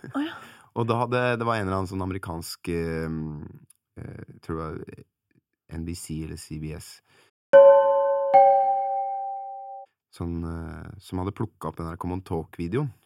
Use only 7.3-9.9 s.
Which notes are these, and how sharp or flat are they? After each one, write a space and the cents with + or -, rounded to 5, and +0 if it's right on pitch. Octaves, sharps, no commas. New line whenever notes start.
C#5 +0 A5 +0 C6 +0
C#5 +0 G5 +0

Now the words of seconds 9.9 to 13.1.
sånn, eh, som hadde plukka opp den der Common Talk-videoen.